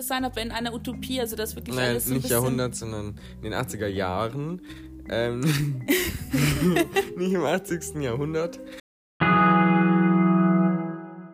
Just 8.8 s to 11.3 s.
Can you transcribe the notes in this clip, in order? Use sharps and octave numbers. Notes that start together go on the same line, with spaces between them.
E3 F#3 G#4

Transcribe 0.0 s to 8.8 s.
das sein, aber in einer Utopie, also das wirklich Nein, alles so nicht. Jahrhundert, sondern in den 80er Jahren. Ähm, nicht im 80. Jahrhundert.